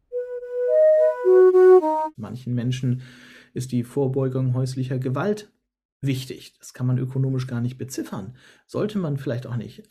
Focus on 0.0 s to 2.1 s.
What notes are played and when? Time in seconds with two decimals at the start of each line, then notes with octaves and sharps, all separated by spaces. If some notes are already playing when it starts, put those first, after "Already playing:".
0.13 B4
0.40 B4
0.68 D#5
0.96 B4
1.24 F#4
1.53 F#4
1.81 D#4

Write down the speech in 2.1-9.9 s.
Manchen Menschen ist die Vorbeugung häuslicher Gewalt wichtig. Das kann man ökonomisch gar nicht beziffern. Sollte man vielleicht auch nicht.